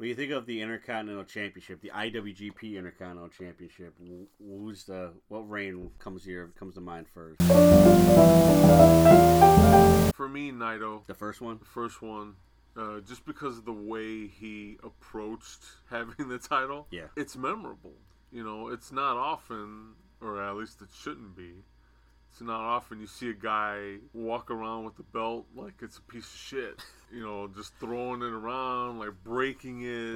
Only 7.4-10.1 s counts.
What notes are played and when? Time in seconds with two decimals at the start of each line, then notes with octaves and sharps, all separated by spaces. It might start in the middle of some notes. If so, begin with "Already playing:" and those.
Already playing: F2
7.50 C#5
7.54 D4 D5
7.71 G1
7.85 F4 F5
8.07 D5
8.16 E3 E4 E5
8.48 D4 D5
8.64 E2
8.69 F5
8.79 E4 E5
9.05 E5
9.11 E2 F4 F5
9.41 G4 G5
9.57 F1
9.63 F5
9.72 G4 G5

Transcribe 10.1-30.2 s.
For me, Naito, The first one. the first one, uh, just because of the way he approached having the title, Yeah. it's memorable. You know, it's not often, or at least it shouldn't be. It's not often you see a guy walk around with the belt like it's a piece of shit. You know, just throwing it around, like breaking it.